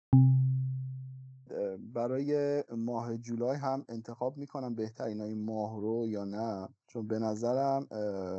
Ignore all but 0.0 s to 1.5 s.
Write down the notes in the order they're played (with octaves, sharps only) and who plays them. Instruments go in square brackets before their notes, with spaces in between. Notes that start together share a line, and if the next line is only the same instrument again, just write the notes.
[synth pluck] C3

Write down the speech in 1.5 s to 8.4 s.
برای ماه جولای هم انتخاب می‌کنم بهترین های ماه رو یا نه. چون به نظرم